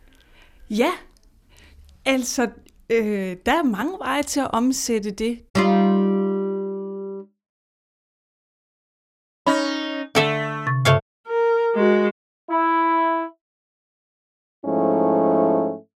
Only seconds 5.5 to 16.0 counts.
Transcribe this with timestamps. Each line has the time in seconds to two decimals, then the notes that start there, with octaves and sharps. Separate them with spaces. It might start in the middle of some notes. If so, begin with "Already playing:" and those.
5.55 G3 D#4 F4
9.47 C#4 D#4 B5
10.15 D3 A3 A4 E5
10.67 C3 C#6 A6
10.85 G2 C#3 A3 C#5 F5
11.27 A#4
11.74 G#3 F#4
12.49 E4
14.66 G#2 F3 A3 C#4 E4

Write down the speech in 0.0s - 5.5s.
Ja, altså øh, der er mange veje til at omsætte det.